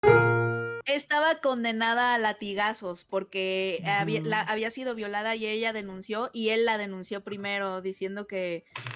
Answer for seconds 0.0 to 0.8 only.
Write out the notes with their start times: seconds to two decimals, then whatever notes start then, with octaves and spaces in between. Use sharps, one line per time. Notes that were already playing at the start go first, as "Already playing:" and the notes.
0.03 G#4
0.07 A#2 A#4